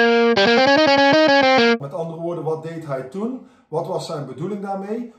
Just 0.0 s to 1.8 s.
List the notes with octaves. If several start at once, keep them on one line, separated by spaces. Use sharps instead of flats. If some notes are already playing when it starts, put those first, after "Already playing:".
Already playing: A#3
G3
A#3
C4
C#4
D#4
C#4
C#4
D#4
C#4
C4
A#3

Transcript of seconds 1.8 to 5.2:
Met andere woorden, wat deed hij toen? Wat was zijn bedoeling daarmee?